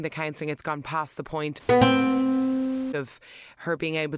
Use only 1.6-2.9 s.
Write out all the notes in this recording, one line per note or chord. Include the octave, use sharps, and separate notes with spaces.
B3
C4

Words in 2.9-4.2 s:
of her being able